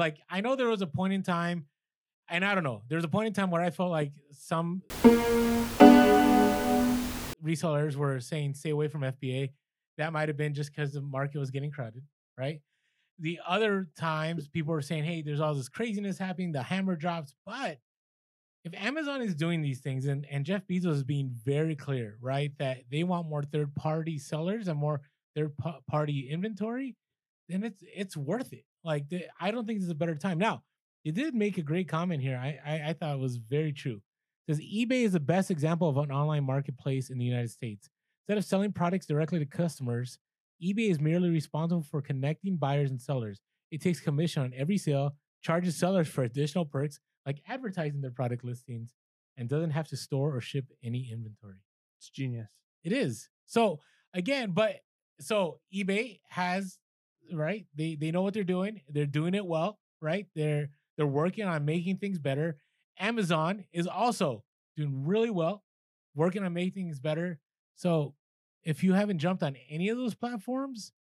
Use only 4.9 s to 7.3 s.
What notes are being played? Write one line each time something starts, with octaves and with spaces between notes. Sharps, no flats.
A#3
G#3 B3 D4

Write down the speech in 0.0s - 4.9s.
Like I know there was a point in time, and I don't know, there was a point in time where I felt like some